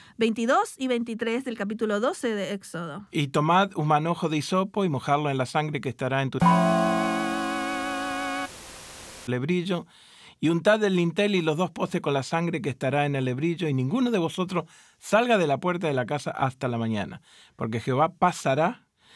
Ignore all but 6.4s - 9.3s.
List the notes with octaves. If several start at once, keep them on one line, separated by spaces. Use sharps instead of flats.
A2 F3 C#4 C5 F#5 G5 B5 D#6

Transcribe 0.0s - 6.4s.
22 y 23 del capítulo 12 de Éxodo. Y tomad un manojo de hisopo y mojadlo en la sangre que estará en tu